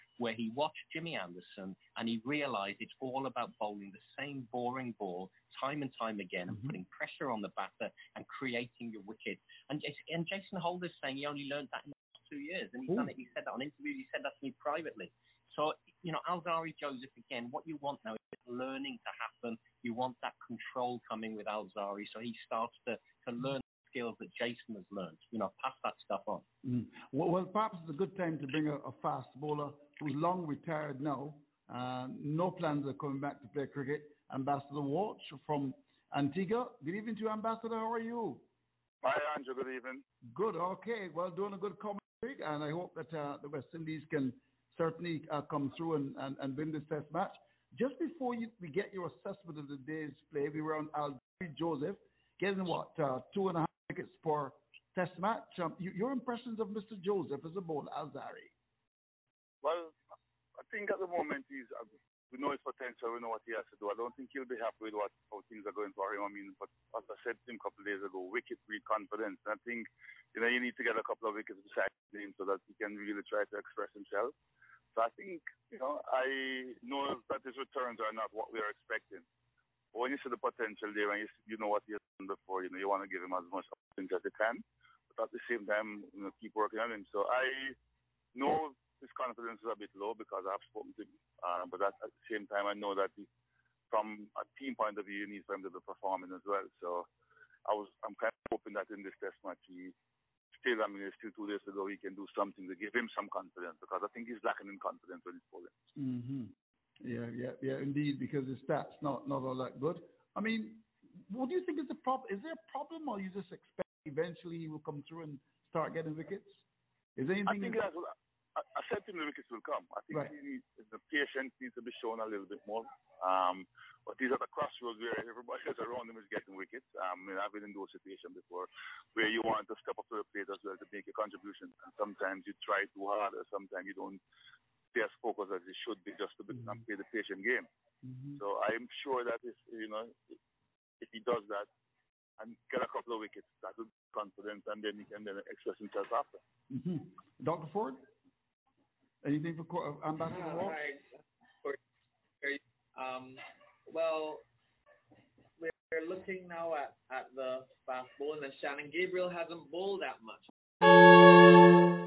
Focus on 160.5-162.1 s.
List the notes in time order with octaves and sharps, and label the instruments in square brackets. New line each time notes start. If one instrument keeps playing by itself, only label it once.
[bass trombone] F3 [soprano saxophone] A4 [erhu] C#5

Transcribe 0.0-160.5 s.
where he watched Jimmy Anderson and he realised it's all about bowling the same boring ball time and time again and putting pressure on the batter and creating your wicket. And, and Jason Holder's saying he only learned that in two years, and he's Ooh. done it. He said that on interviews. He said that to me privately. So, you know, Alzarri Joseph, again, what you want now is learning to happen. You want that control coming with Alzarri. So he starts to, to learn skills that Jason has learned. You know, pass that stuff on. Mm. Well, well, perhaps it's a good time to bring a, a fast bowler who's long retired now. Uh, no plans of coming back to play cricket. Ambassador Walsh from Antigua. Good evening to you, Ambassador. How are you? Hi, Andrew. Good evening. Good. Okay. Well, doing a good commentary, and I hope that uh, the West Indies can certainly uh, come through and, and, and win this Test match. Just before you, we get your assessment of the day's play, we were on Al Joseph getting what uh, two and a half wickets per Test match. Um, you, your impressions of Mr. Joseph as a bowler, Alzarri? Well, I think at the moment he's. We know his potential. We know what he has to do. I don't think he'll be happy with what how things are going for him. I mean, but as I said to him a couple of days ago, wicket breed confidence. And I think you know you need to get a couple of wickets beside him so that he can really try to express himself. So I think you know I know that his returns are not what we are expecting. But when you see the potential there and you, you know what he has done before, you know you want to give him as much opportunity as you can. But at the same time, you know, keep working on him. So I know his confidence is a bit low because I've spoken to him. Uh, but at, at the same time, I know that he, from a team point of view, he needs for him to be performing as well. So I was, I'm kind of hoping that in this test match, he still, I mean, it's still two days ago, he can do something to give him some confidence because I think he's lacking in confidence when he's bowling. Mm-hmm. Yeah, yeah, yeah, indeed, because his stats not not all that good. I mean, what do you think is the problem? Is there a problem, or you just expect eventually he will come through and start getting wickets? Is there anything? I think that's what, I, I said to him the wickets will come. I think Right. needs, the patience needs to be shown a little bit more. Um, but he's at a crossroads where everybody else around him is getting wickets. Um, I mean, I've been in those situations before where you want to step up to the plate as well to make a contribution. And sometimes you try too hard or sometimes you don't stay as focused as you should be just to be, and play the patient game. Mhm. So I'm sure that if, you know, if, he does that and get a couple of wickets, that will be confidence and then he can then express himself after. Mhm. Dr. Ford, anything for Co- uh, Ambassador Uh, Walsh? hi. Sorry. Um, well, we're looking now at, at the fast bowling, and Shannon Gabriel hasn't bowled that much.